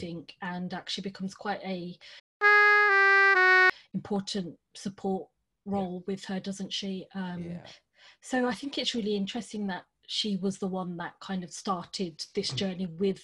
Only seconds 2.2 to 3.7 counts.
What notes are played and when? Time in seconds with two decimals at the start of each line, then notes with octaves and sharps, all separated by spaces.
2.43 G#4
2.89 G4
3.35 F#4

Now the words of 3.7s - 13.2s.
important support role with her, doesn't she? Um, yeah. so I think it's really interesting that she was the one that kind of started this journey with.